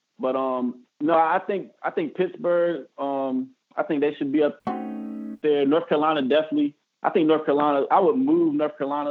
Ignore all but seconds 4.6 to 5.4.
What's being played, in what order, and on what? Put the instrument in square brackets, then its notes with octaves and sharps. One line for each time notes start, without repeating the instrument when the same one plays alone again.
[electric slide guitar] A3 C#4 D#4 [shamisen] C4 F#4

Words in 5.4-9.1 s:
there. North Carolina definitely. I think North Carolina. I would move North Carolina.